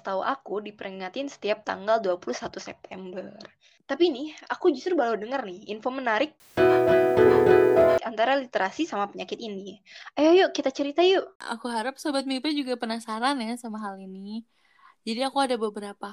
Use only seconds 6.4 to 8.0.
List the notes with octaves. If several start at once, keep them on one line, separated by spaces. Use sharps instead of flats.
B2 B3 E4 E5
B2 B3 E4 E5
B2 B3 E4 A4
G#4
A4
B2 B3 E4 G#4
G#3 D4 F4 E5